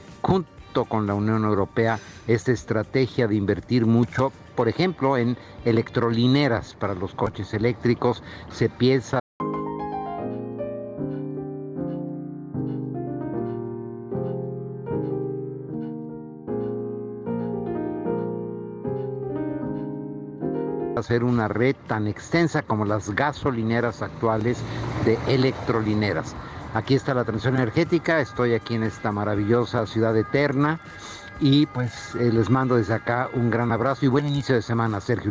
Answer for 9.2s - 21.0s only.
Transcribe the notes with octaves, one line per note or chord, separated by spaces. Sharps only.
D#3 G#3 C4 C6
C6
A#5
G#5
G5
F5
A#2 G#3 C4 D#5
D5
D3 G3 C4
G4
D3 F3 C4
C3 D#3 G#3 C4
F4
D4
D#4
A#2 G3 A#3 F4
C3 F3 G#3 C4 G4
A#4
C3 D#3 G3 C4 G#4
G4
D#3 A#3
A#4
A#2 G#3 C4 G#4
A#2 F3 A#3 A#4
G#4
G4
F4
D#4
G4
G#4
A#2 F3 G#3 A#4
C3 G3 C4 G#4
G4
D4
D#4
D4
D3 G#3 C4 D#4
D#3 G3 C4 F4
A#4
G#4
F4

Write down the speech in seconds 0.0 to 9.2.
junto con la Unión Europea esta estrategia de invertir mucho, por ejemplo, en electrolineras para los coches eléctricos. Se piensa